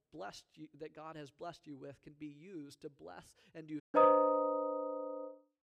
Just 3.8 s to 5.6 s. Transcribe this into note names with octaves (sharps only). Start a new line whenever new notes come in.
D4 B4 C5 D#5 A#5 D#6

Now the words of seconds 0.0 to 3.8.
blessed you that God has blessed you with can be used to bless and do